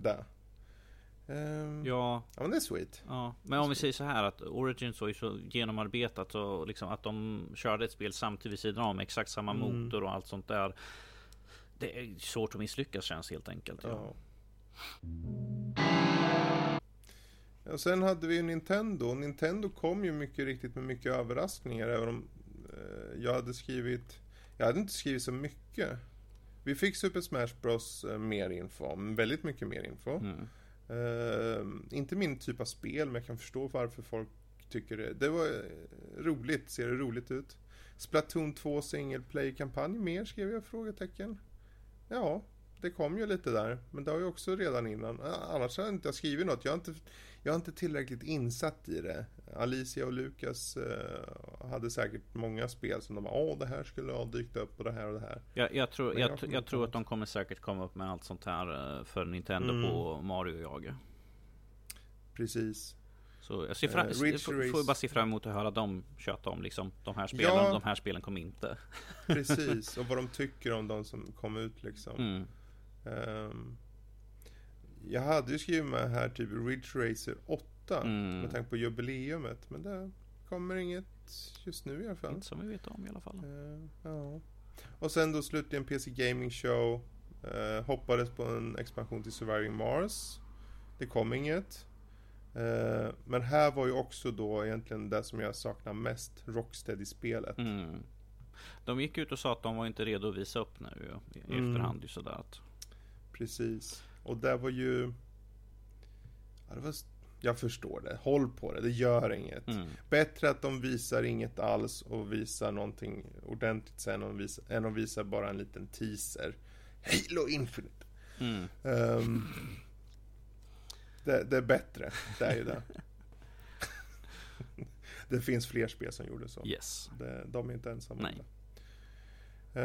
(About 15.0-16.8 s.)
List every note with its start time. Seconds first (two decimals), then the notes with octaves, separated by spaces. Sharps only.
15.03 E2
15.24 C2 B2 G#3
15.77 D3 E3 F3 G3 C#4 E4 B6
16.23 B4 E5 F5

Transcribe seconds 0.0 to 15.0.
där. Um, ja. ja, men det är sweet. Ja, men om vi säger så här att Origins var ju så genomarbetat och liksom att de körde ett spel samtidigt vid sidan om exakt samma mm. motor och allt sånt där det är svårt att misslyckas känns helt enkelt. Ja.